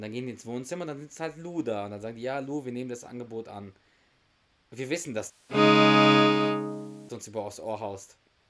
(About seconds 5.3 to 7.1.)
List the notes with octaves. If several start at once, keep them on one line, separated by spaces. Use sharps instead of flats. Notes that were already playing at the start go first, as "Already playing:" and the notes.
C#3 G#3 D#4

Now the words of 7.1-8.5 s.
du uns über aufs Ohr haust.